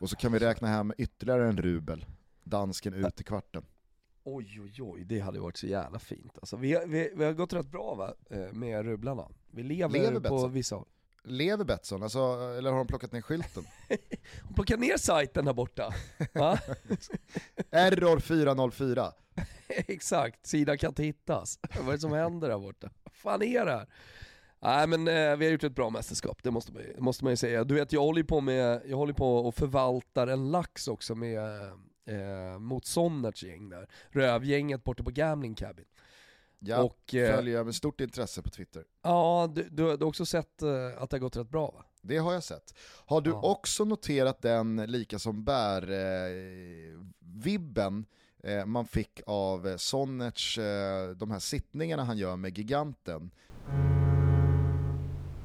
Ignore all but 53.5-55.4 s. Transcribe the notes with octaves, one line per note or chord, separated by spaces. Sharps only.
F2 C#3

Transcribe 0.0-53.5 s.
Och så kan vi räkna hem ytterligare en rubel. Dansken ut i kvarten. Oj oj oj, det hade varit så jävla fint alltså. vi, har- vi, vi har gått rätt bra va, eh, med rubblarna. Vi lever, Lever på Betsson? vissa håll. Lever Betsson, alltså, eller har de plockat ner skylten? Hon plockar ner sajten där borta. Error 404. Exakt, sidan kan inte hittas. Vad är det som händer där borta? Vad fan är det här? Nej men eh, vi har gjort ett bra mästerskap, det måste man, måste man ju säga. Du vet jag håller på med, jag håller på och förvaltar en lax också med, eh, mot Sonnerts gäng där. Rövgänget borta på Gambling Cabin. Ja, Och, eh, följer jag med stort intresse på Twitter. Ja, du, du, du har också sett eh, att det har gått rätt bra va? Det har jag sett. Har du Ja. också noterat den lika som bär-vibben eh, man fick av eh, Sonnerts, eh, de här sittningarna han gör med giganten